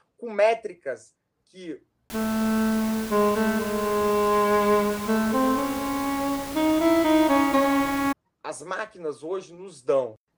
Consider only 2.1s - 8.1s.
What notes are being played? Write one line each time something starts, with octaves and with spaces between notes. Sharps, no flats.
A3
G#3
A3
G#3
A3
C4
C#4
D#4
E4
D#4
C#4
C#4